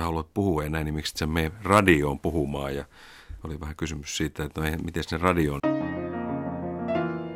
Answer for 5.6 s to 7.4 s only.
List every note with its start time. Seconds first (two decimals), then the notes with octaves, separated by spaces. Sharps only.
5.63 C#3 D#4 D#5
5.80 F2
5.97 F3
6.13 A#3
6.29 C#3
6.46 F2
6.62 F3
6.79 A#3
6.88 E5
6.95 E3 F4 F5